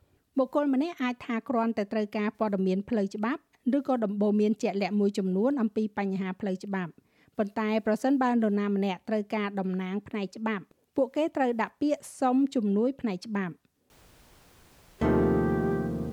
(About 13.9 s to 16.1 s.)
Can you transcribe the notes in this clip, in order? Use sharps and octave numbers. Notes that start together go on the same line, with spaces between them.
D#2 C3 D#3 F3 A3 G4